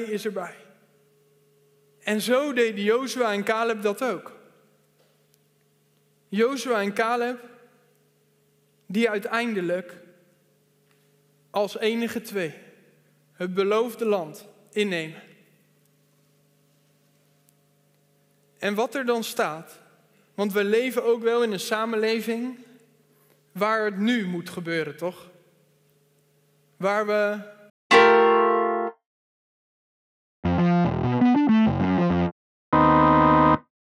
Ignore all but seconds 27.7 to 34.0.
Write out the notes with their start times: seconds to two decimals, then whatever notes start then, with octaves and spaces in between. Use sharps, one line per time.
27.91 A3 F4 G4 A#4
30.45 F2
30.58 F3
30.85 E1
31.04 B2
31.21 B3
31.36 D4
31.49 A3
31.67 F#1
31.80 F#2
31.98 F3
32.10 F2
32.73 D#2 B3 C4 D#4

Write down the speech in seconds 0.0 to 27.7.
is erbij. En zo deden Jozua en Caleb dat ook. Jozua en Caleb, die uiteindelijk als enige twee het beloofde land innemen. En wat er dan staat, want we leven ook wel in een samenleving waar het nu moet gebeuren, toch? Waar we,